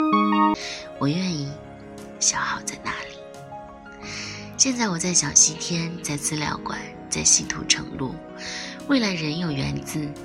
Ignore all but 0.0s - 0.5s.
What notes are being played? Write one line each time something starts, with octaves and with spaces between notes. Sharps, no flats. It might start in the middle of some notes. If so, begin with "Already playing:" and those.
Already playing: D#4 D#6
G#3 C#6
A#5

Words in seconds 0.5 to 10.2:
我愿意消耗在那里。现在我在小西天，在资料馆，在西土城路，未来仍有园子。